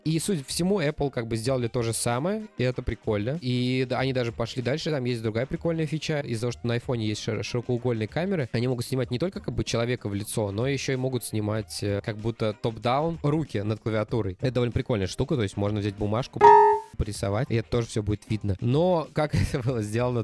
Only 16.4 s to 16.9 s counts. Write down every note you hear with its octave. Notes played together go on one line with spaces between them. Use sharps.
G#4 A5 A#5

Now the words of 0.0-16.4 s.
И суть всему, Apple как бы сделали то же самое, и это прикольно. И да, они даже пошли дальше, там есть другая прикольная фича, из-за того, что на iPhone есть широкоугольные камеры, они могут снимать не только как бы человека в лицо, но еще и могут снимать э, как будто топ-даун руки над клавиатурой. Это довольно прикольная штука, то есть можно взять бумажку,